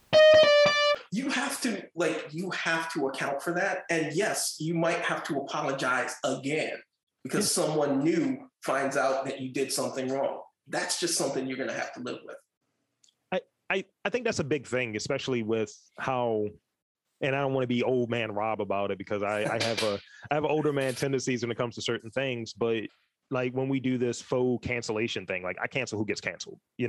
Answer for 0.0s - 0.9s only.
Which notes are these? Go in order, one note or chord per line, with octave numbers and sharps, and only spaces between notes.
D#5
D#5
D5
D5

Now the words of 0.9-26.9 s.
you have to like you have to account for that. And yes you might have to apologize again because someone new finds out that you did something wrong. That's just something you're going to have to live with. I, I think that's a big thing, especially with how, and I don't want to be old man Rob about it because I, I have a I have older man tendencies when it comes to certain things, but like when we do this faux cancellation thing, like I cancel who gets canceled, you